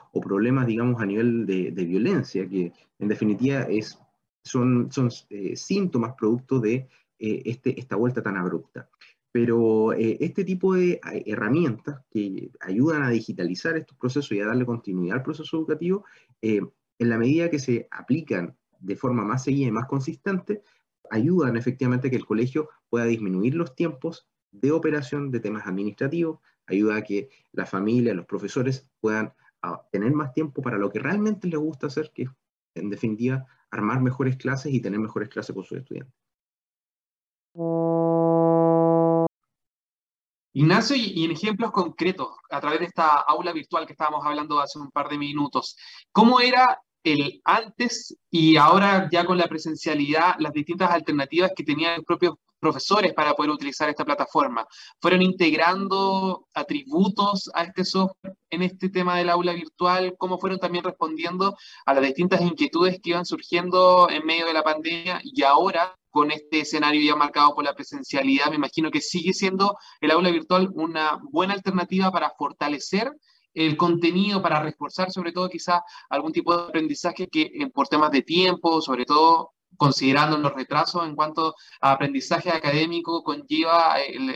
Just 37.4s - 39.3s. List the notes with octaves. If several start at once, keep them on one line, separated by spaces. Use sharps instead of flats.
E3